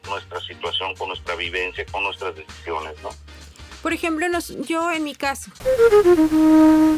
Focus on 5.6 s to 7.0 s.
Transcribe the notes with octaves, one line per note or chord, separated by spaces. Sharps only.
C5
A#4
G#4
F4
D#4
D#4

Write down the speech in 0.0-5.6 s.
nuestra situación, con nuestra vivencia, con nuestras decisiones, ¿no? Por ejemplo, yo en mi caso,